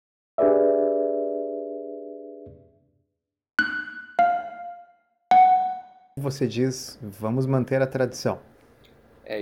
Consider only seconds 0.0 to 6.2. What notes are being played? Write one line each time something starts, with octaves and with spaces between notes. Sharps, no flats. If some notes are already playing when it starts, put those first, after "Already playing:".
D4 G4 G#4 B4 D5 E5
F#6
F5
F#5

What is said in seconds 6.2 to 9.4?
você diz, vamos manter a tradição. É